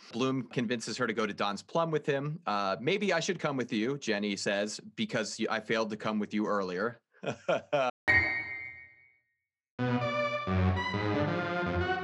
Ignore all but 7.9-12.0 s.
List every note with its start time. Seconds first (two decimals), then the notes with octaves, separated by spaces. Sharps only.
8.08 A#6 C7 C#7
9.79 B2
10.01 D5
10.47 F#2
10.77 B5
10.93 G#2
11.14 D3
11.28 F3
11.66 F2
11.80 F#4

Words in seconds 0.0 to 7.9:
Bloom convinces her to go to Don's Plum with him. Uh, maybe I should come with you, Jenny says, because I failed to come with you earlier.